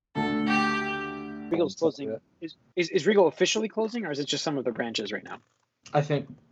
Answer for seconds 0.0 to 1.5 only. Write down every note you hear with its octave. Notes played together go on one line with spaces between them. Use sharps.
D2 D3 A3 A4
G4